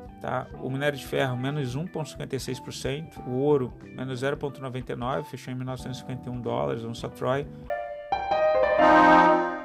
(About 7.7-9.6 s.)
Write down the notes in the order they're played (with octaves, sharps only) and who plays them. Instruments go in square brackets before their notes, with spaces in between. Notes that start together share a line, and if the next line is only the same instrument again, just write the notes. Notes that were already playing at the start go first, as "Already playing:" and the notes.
Already playing: [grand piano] D5 F5
G5
D#5 G5
C5
D5
D#5
[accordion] F3 C4 D#4 [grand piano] D5 F5